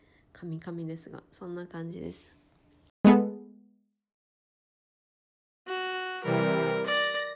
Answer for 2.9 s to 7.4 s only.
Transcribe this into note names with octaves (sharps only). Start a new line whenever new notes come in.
G#3 A3 B3 G#4 A4
F#4
C3 E3 G3 A#4
D5 A#6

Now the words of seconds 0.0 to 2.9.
カミカミですがそんな感じです。